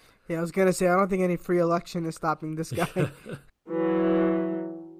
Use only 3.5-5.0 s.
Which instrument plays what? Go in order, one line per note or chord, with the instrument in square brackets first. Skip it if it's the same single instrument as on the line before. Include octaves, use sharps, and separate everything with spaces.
[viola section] E3 F#3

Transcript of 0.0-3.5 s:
Yeah, I was gonna say I don't think any free election is stopping this guy.